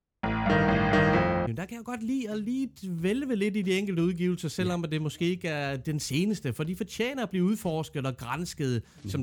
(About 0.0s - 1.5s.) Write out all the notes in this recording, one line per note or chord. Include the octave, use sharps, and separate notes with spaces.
A1
G2 D#3
A1
G2 D#3
F2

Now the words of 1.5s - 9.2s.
Ja. Der kan jeg godt lide at lige vælge lidt i de enkelte udgivelser, selvom ja. det måske ikke er den seneste, for de fortjener at blive udforsket og grænsket, som